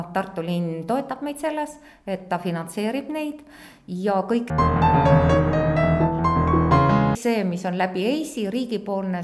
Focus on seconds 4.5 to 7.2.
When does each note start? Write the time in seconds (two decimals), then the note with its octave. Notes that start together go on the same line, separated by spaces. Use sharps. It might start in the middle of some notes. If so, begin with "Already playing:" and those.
Already playing: D#2
4.58 E1 C6
4.76 E2
4.82 A5
4.94 C#3
5.05 C#5
5.12 E1
5.29 D#3 C#5
5.47 E2
5.53 D#5
5.65 D#3
5.76 E5
5.83 E2
6.00 E3 A5
6.18 E2
6.24 C6
6.36 E1
6.47 C#6
6.53 E3
6.71 C#3 C6
6.89 G#3